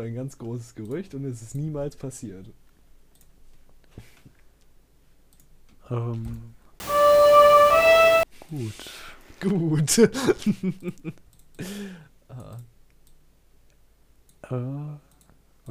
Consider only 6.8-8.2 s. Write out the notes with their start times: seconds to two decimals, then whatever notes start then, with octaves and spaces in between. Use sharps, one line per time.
6.91 D5
7.73 E5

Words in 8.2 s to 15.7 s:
gut. gut. ah. Äh,